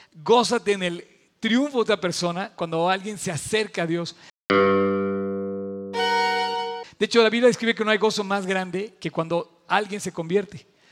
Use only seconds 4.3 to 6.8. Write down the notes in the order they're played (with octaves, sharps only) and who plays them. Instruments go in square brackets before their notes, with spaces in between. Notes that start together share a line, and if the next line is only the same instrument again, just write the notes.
[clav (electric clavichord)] G2
[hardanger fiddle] A#4 F#5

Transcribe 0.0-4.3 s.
Gózate en el triunfa otra persona cuando alguien se acerca a Dios.